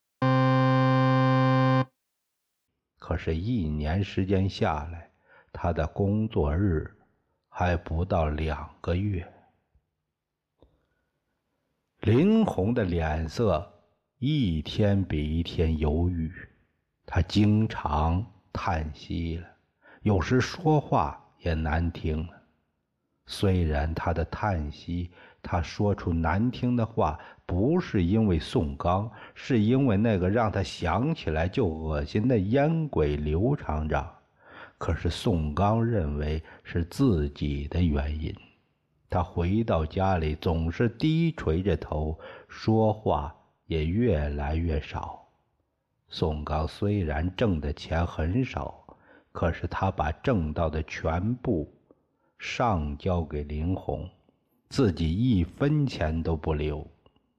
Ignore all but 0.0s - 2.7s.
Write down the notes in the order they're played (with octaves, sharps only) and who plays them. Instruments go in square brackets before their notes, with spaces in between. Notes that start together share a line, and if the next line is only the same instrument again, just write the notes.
[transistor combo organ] C3 C4